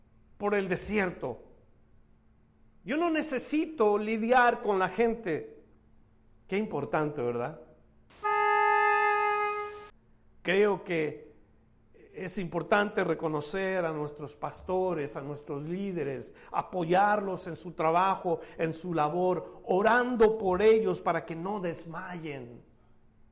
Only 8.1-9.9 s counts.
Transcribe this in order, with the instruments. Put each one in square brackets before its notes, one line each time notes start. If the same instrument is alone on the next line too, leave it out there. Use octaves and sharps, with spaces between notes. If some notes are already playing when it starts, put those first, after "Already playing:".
[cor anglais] G#4 [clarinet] A5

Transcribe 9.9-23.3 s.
Creo que es importante reconocer a nuestros pastores, a nuestros líderes, apoyarlos en su trabajo, en su labor, orando por ellos para que no desmayen.